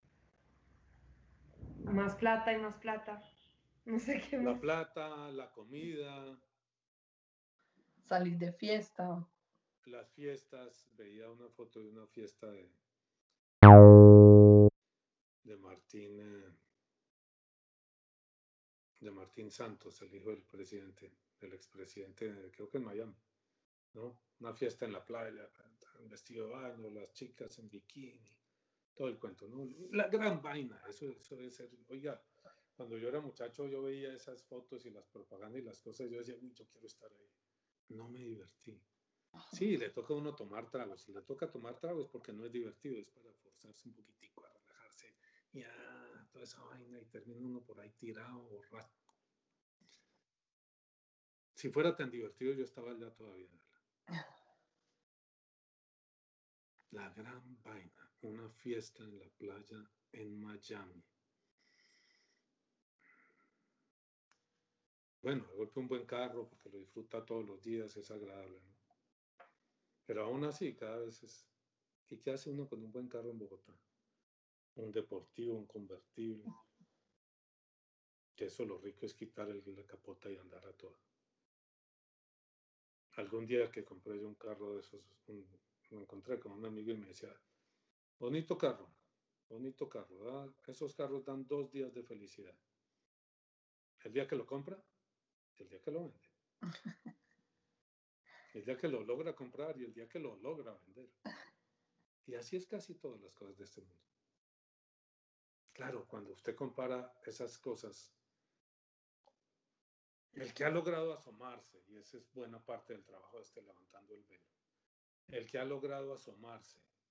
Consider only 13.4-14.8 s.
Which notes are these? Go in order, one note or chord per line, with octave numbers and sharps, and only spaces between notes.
G#2